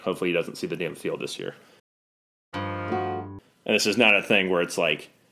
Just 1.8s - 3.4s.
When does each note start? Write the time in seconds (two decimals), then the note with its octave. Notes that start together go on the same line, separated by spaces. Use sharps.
2.54 G2 D#3 F3
2.88 A3 F#4